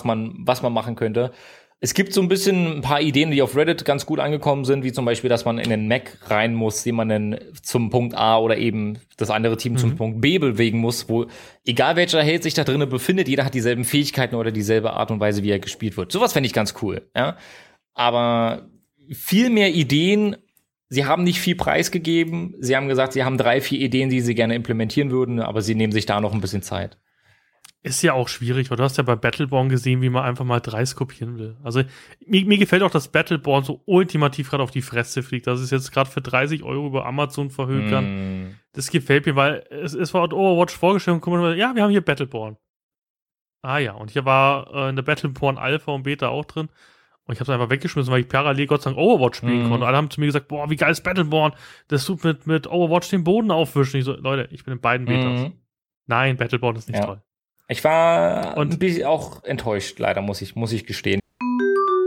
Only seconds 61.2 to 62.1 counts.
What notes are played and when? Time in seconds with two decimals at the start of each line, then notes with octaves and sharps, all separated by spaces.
61.41 B3
61.59 G4
61.76 D6
61.88 F#4